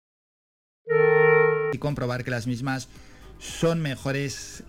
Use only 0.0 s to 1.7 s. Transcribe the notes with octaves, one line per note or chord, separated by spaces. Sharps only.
D#3 A4 A#4